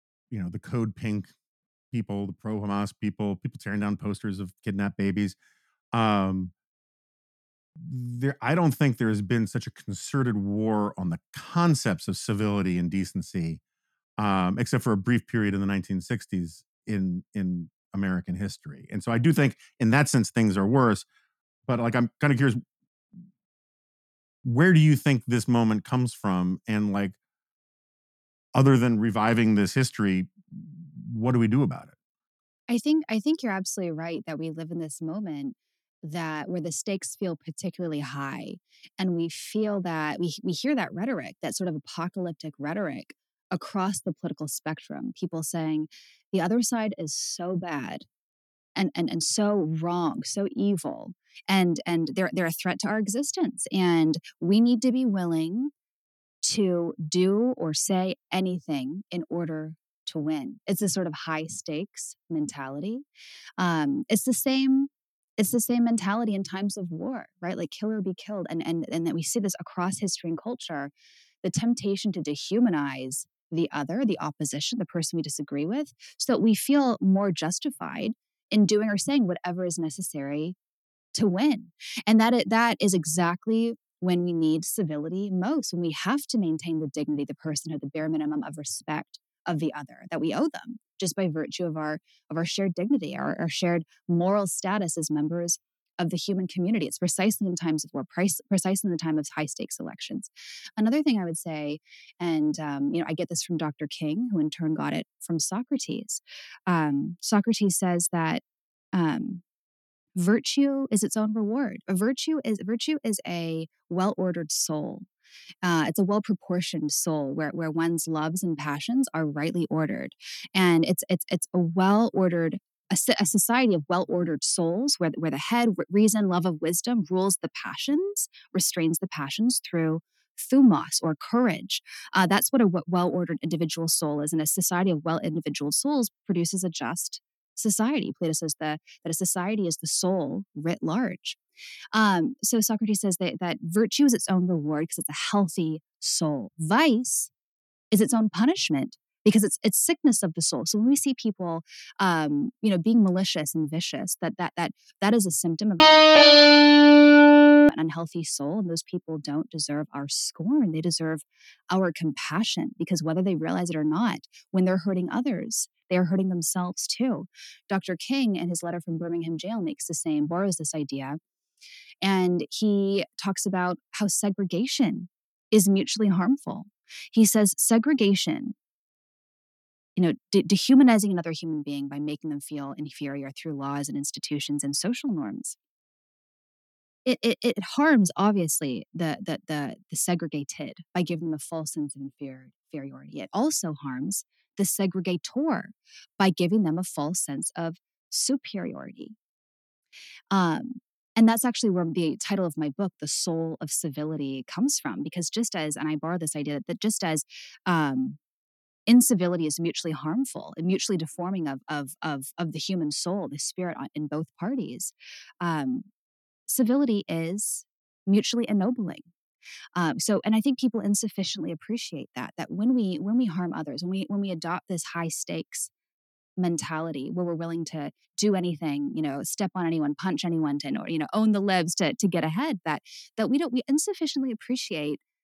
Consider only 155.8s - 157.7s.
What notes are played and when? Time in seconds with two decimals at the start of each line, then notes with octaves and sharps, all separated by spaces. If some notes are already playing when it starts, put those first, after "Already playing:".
Already playing: D#4
156.16 D4